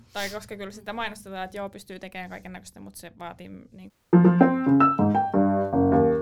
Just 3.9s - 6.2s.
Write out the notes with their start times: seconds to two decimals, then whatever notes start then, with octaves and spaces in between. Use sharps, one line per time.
4.13 F3
4.25 F3
4.41 C4
4.66 C#3
4.80 E6
4.99 G#2
5.15 G5
5.34 G2
5.73 F#1
5.92 D#2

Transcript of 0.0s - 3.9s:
Tai koska kyllä sitä mainostetaan, että joo, pystyy tekemään kaiken näköistä, mutta se vaatii niin